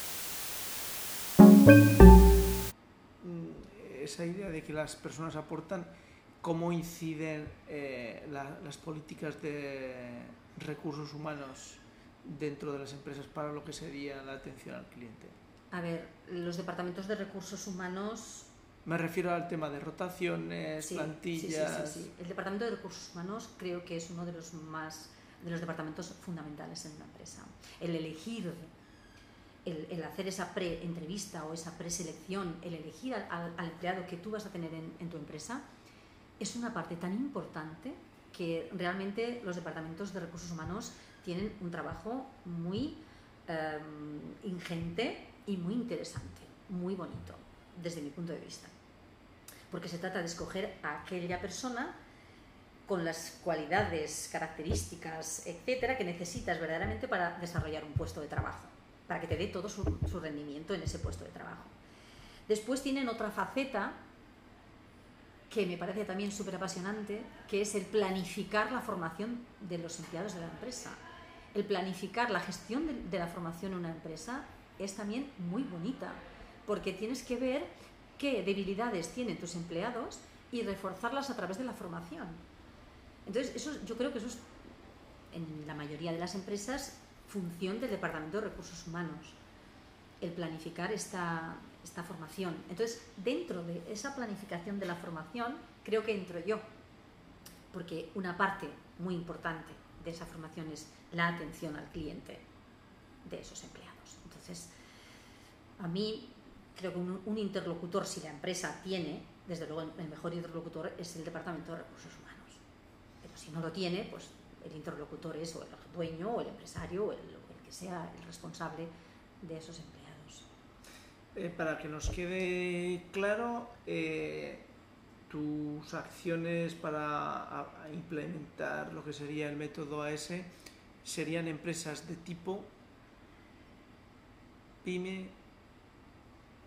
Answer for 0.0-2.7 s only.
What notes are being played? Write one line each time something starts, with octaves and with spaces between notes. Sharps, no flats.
F#3 G#3 C#4
A2 D4 C#5 G6 D#7
A#1 F#3 G4 A5